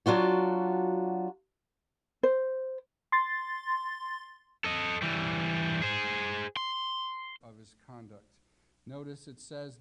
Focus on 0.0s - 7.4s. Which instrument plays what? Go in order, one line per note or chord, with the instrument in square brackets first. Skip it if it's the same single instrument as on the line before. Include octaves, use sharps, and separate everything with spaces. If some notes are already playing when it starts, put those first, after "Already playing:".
[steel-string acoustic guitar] F#3 D4 F4 F#4
[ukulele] C5
[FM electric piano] C6 A6
[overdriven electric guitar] A4 D#5
E3 G3
G#4 C5
C6